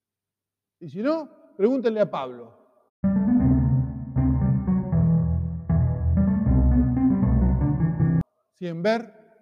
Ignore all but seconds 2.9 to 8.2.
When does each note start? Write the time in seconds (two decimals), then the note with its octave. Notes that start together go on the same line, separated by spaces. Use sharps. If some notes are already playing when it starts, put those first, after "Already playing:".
3.04 G3
3.16 A3
3.28 B3
3.40 D2 C3 C4
4.16 D2 C3 C4
4.41 G3
4.67 F#3
4.92 E2 B2 E3
5.70 E2 B2 E3
6.17 G3
6.27 A3
6.46 C2 B2 C4
6.71 B3
6.97 C4
7.10 G3
7.22 C2 B2 A3
7.41 F#3
7.61 D3
7.80 E3
8.00 C3 E3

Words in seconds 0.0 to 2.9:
Y si no, pregúntenle a Pablo